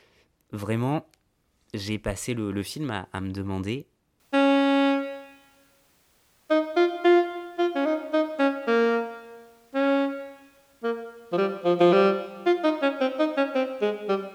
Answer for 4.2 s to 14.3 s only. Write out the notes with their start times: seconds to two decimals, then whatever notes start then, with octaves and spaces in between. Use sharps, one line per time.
4.34 C#4
6.50 D#4
6.77 F4
7.05 F4
7.59 F4
7.76 C#4
7.86 D#4
8.13 D#4
8.39 C#4
8.68 A#3
9.75 C#4
10.83 A#3
11.33 F3
11.38 G3
11.65 F3
11.80 F3
11.93 G3
12.46 F4
12.64 D#4
12.82 C#4
13.01 C4
13.19 D#4
13.37 C#4
13.55 C4
13.82 G#3
14.09 G3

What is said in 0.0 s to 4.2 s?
Vraiment, j'ai passé le, film à, me demander